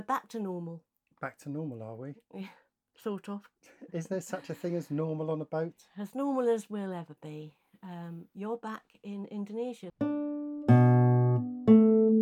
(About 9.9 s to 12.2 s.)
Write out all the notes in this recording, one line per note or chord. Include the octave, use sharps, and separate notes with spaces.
D4
B2
A3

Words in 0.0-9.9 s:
back to normal. Back to normal, are we? Yeah, sort of. Is there such a thing as normal on a boat? As normal as we'll ever be. Um, you're back in Indonesia